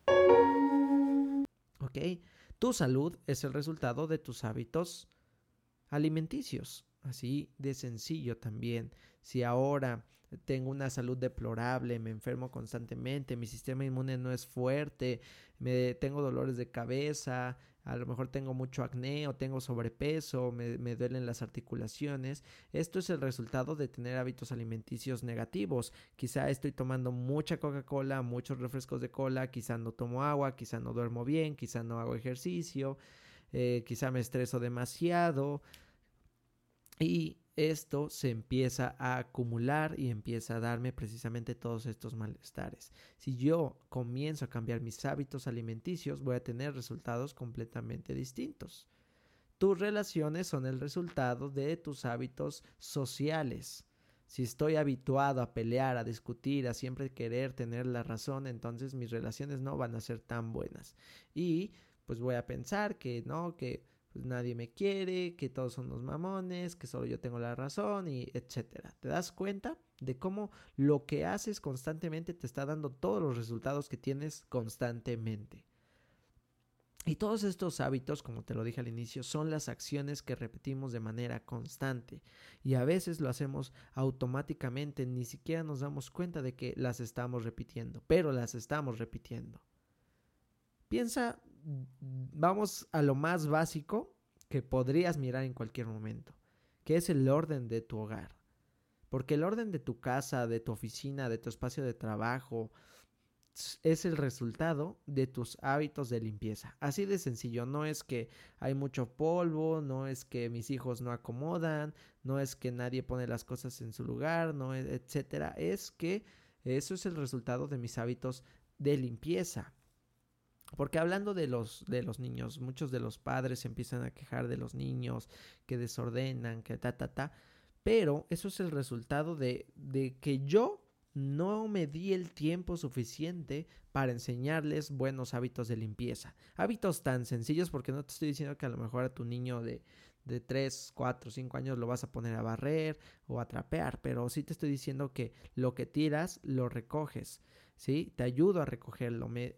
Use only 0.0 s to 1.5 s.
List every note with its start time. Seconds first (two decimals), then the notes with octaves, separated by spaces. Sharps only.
0.08 F#4 C#5
0.28 C#4 A#4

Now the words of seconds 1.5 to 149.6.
¿ok? Tu salud es el resultado de tus hábitos alimenticios. Así de sencillo también. Si ahora tengo una salud deplorable, me enfermo constantemente, mi sistema inmune no es fuerte, me tengo dolores de cabeza, a lo mejor tengo mucho acné o tengo sobrepeso, me, me duelen las articulaciones, esto es el resultado de tener hábitos alimenticios negativos. Quizá estoy tomando mucha Coca-Cola, muchos refrescos de cola, quizá no tomo agua, quizá no duermo bien, quizá no hago ejercicio, eh, quizá me estreso demasiado. Y esto se empieza a acumular y empieza a darme precisamente todos estos malestares. Si yo comienzo a cambiar mis hábitos alimenticios, voy a tener resultados completamente distintos. Tus relaciones son el resultado de tus hábitos sociales. Si estoy habituado a pelear, a discutir, a siempre querer tener la razón, entonces mis relaciones no van a ser tan buenas. Y pues voy a pensar que no, que pues nadie me quiere, que todos son los mamones, que solo yo tengo la razón y etcétera. ¿Te das cuenta de cómo lo que haces constantemente te está dando todos los resultados que tienes constantemente? Y todos estos hábitos, como te lo dije al inicio, son las acciones que repetimos de manera constante. Y a veces lo hacemos automáticamente, ni siquiera nos damos cuenta de que las estamos repitiendo, pero las estamos repitiendo. Piensa, vamos a lo más básico que podrías mirar en cualquier momento, que es el orden de tu hogar. Porque el orden de tu casa, de tu oficina, de tu espacio de trabajo, es el resultado de tus hábitos de limpieza. Así de sencillo, no es que hay mucho polvo, no es que mis hijos no acomodan, no es que nadie pone las cosas en su lugar, no etcétera, es que eso es el resultado de mis hábitos de limpieza. Porque hablando de los, de los niños, muchos de los padres empiezan a quejar de los niños que desordenan, que ta, ta, ta. Pero eso es el resultado de, de que yo no me di el tiempo suficiente para enseñarles buenos hábitos de limpieza. Hábitos tan sencillos porque no te estoy diciendo que a lo mejor a tu niño de, de 3, 4, 5 años lo vas a poner a barrer o a trapear, pero sí te estoy diciendo que lo que tiras lo recoges, ¿sí? Te ayudo a recogerlo, me,